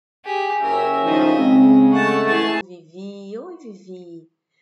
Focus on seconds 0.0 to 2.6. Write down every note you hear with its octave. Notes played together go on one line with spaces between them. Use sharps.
G4 G#4 G#5
F#1 C#4 A#4 E5 G5
A2 D#3 F3 D#4 D#5
C#3 G#3 C4
A3 F#5 A5 C#6
E3 G#4 A5 A6